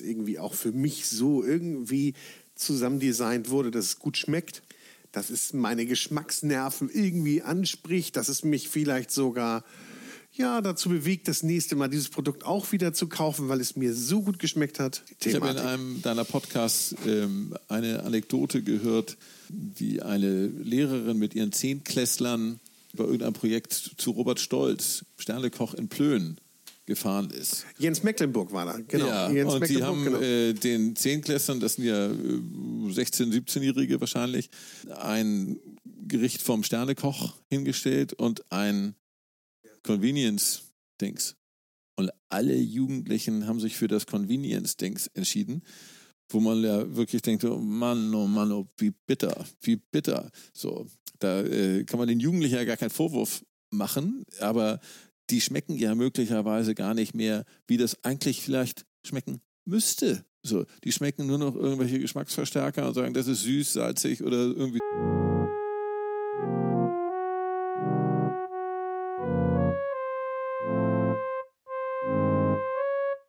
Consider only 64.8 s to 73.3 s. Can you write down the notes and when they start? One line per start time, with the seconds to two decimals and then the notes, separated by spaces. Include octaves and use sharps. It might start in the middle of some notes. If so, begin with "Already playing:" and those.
Already playing: G#4
64.93 F#2 D3 F3 A#3
66.35 C3 F3 A#3 G4
66.71 F4
67.06 F#4
67.77 C3 D#3 G3
68.49 F#4
69.20 F2 C#3 F3 A#3 B4
69.55 C#5
69.91 C5
70.62 A2 F3 A3 C4
71.68 C5
72.04 G2 D#3 G#3 C4
72.75 C#5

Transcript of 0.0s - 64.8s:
irgendwie auch für mich so irgendwie zusammendesignt wurde, dass es gut schmeckt, dass es meine Geschmacksnerven irgendwie anspricht, dass es mich vielleicht sogar ja, dazu bewegt, das nächste Mal dieses Produkt auch wieder zu kaufen, weil es mir so gut geschmeckt hat. Ich habe in einem deiner Podcasts ähm, eine Anekdote gehört, wie eine Lehrerin mit ihren Zehntklässlern bei irgendeinem Projekt zu Robert Stolz, Sternekoch in Plön, gefahren ist. Jens Mecklenburg war da, genau. Ja, Jens und die haben genau. äh, den Zehnklässlern, das sind ja äh, 16-, 17-Jährige wahrscheinlich, ein Gericht vom Sternekoch hingestellt und ein Convenience-Dings. Und alle Jugendlichen haben sich für das Convenience-Dings entschieden, wo man ja wirklich denkt, oh Mann, oh Mann, oh, wie bitter, wie bitter. So, da äh, kann man den Jugendlichen ja gar keinen Vorwurf machen, aber die schmecken ja möglicherweise gar nicht mehr, wie das eigentlich vielleicht schmecken müsste. So, die schmecken nur noch irgendwelche Geschmacksverstärker und sagen, das ist süß, salzig oder irgendwie